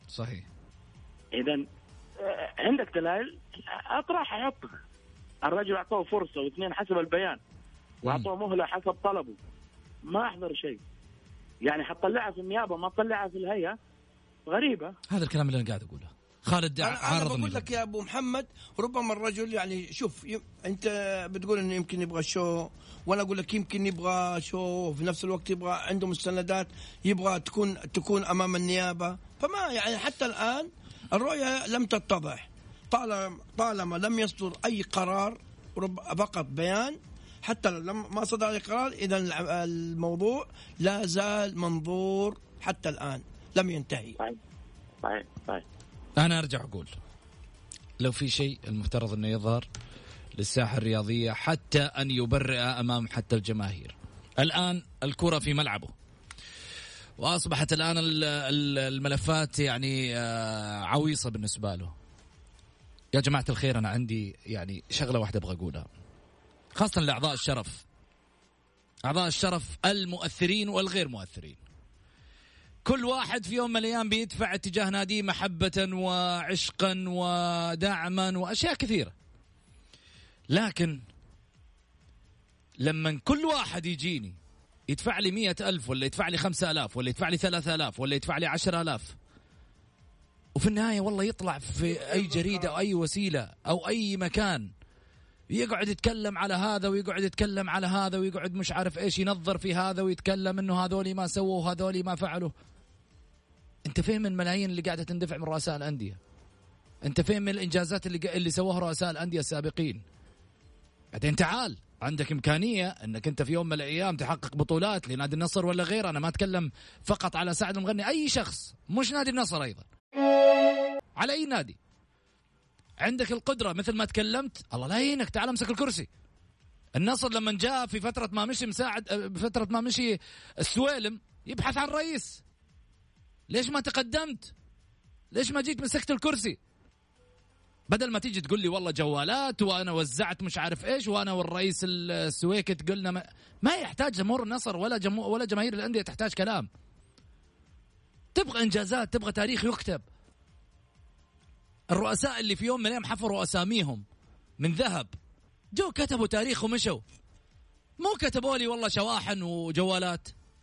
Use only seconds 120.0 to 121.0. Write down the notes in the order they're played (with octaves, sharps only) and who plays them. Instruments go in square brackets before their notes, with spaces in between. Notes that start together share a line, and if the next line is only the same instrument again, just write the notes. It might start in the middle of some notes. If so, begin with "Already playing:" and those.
[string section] C#4 E5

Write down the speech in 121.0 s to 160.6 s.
على أي نادي. عندك القدرة مثل ما تكلمت الله لا يهينك تعال امسك الكرسي. النصر لما جاء في فترة ما مشي مساعد بفتره ما مشي السويلم يبحث عن رئيس. ليش ما تقدمت؟ ليش ما جيت مسكت الكرسي؟ بدل ما تيجي تقول لي والله جوالات وأنا وزعت مش عارف إيش وأنا والرئيس السويكت قلنا ما, ما يحتاج جمهور النصر ولا جمهور ولا جماهير الأندية تحتاج كلام. تبغى إنجازات تبغى تاريخ يكتب. الرؤساء اللي في يوم من الأيام حفروا أساميهم من ذهب. جو كتبوا تاريخ ومشوا. مو كتبوا لي والله شواحن وجوالات